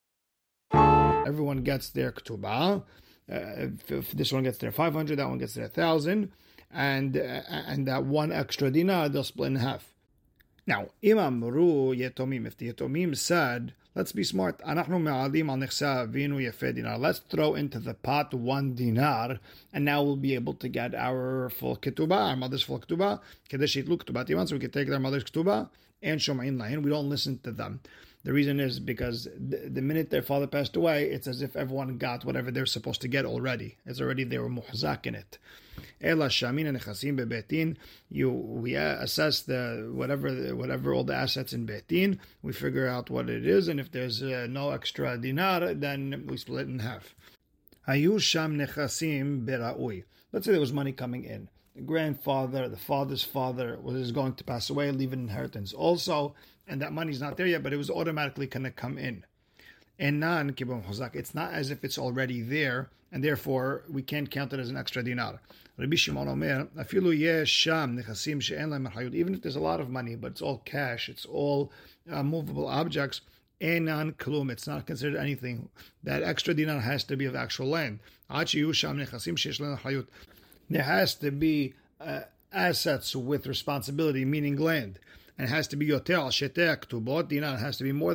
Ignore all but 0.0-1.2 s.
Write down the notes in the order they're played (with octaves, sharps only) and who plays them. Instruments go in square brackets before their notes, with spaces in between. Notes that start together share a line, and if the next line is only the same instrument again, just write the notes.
[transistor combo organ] D2 F4 [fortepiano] D3 G#4 C#6 [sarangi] A4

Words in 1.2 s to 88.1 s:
Everyone gets their Ktubah. Uh, if, if, this one gets their 500, that one gets their 1000, and, uh, and that one extra dinar, they'll split in half. Now, Imam Ru Yetomim, if the Yetomim said, let's be smart, Let's throw into the pot one dinar, and now we'll be able to get our full ketubah, our mother's full ketubah, so we can take their mother's ketubah, and Shoma'in Lain, we don't listen to them. The reason is because the, the, minute their father passed away, it's as if everyone got whatever they're supposed to get already. It's already they were muhzak in it. Ela shamin nechasim bebetin. You we assess the whatever whatever all the assets in betin. We figure out what it is, and if there's uh, no extra dinar, then we split it in half. Hayu sham nechasim bera'ui. Let's say there was money coming in the grandfather, the father's father was going to pass away, leave an inheritance also, and that money's not there yet, but it was automatically going to come in. And non it's not as if it's already there, and therefore we can't count it as an extra dinar. Rabbi Shimon Omer, even if there's a lot of money, but it's all cash, it's all uh, movable objects, Enan klum. It's not considered anything. That extra dinar has to be of actual land there has to be uh, assets with responsibility, meaning land. And it has to be yoter sheter ktubot dinar. It has to be more